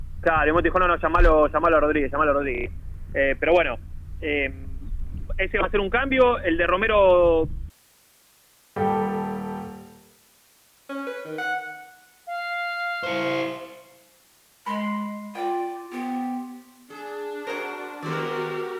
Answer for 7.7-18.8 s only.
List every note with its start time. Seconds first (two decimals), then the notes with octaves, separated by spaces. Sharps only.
8.76 D#1 G3 G4 A4
10.89 C#4
11.07 B4
11.25 D#3
11.38 F#5
12.27 F5
13.03 E4 C5
14.66 G#3 B5 C6
15.35 F4 D5 D#5 G5
15.92 B3 G4 C5
16.90 D4 G#4
17.47 F#4 G#4 A#4 C5 F#5
18.02 D#3 G#3 B3 F#4 G4 A#4 C5 D5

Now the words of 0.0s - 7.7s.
Claro, y dijo, no, no, llamalo, llamalo a Rodríguez, llamalo a Rodríguez. Eh, pero bueno, eh, ese va a ser un cambio. El de Romero,